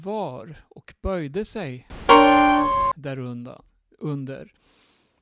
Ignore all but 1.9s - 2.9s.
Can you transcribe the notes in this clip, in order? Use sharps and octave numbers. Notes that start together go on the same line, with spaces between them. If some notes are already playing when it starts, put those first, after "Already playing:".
D4 A#4 C#5 G5 C6 C#6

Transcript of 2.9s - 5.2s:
därundan, under.